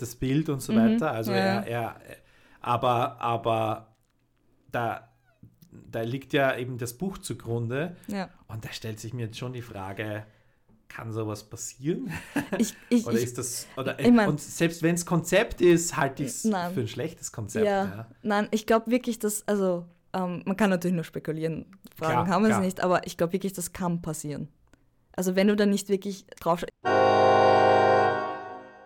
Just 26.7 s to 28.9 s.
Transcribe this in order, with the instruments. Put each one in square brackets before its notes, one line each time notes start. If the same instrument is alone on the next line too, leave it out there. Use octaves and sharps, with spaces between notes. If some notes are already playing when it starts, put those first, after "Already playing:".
[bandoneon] G#2 C3 F#4 A#4 A#5 G6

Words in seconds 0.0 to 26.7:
das Bild und so weiter. Also Mhm. ja. er, er, aber, aber da, da liegt ja eben das Buch zugrunde ja. und da stellt sich mir jetzt schon die Frage, kann sowas passieren? Ich, ich, Oder ist das, oder, ich mein- und selbst wenn es Konzept ist, halte ich es für ein schlechtes Konzept. ja, Ja. nein, ich glaube wirklich, dass, also, ähm, man kann natürlich nur spekulieren, Fragen Klar, haben wir es nicht, aber ich glaube wirklich, das kann passieren. Also wenn du da nicht wirklich drauf schaust,